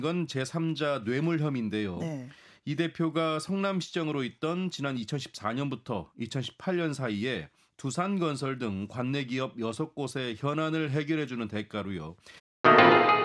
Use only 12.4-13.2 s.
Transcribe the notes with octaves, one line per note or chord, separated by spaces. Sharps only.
B2 D#3 A3 A#3
A1 A#3 C4 F4 A4 B4
G#4
G#4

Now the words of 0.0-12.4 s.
건 제3자 뇌물 혐의인데요. 네. 이 대표가 성남시장으로 있던 지난 2014년부터 2018년 사이에 두산건설 등 관내 기업 6곳의 현안을 해결해 주는 대가로요.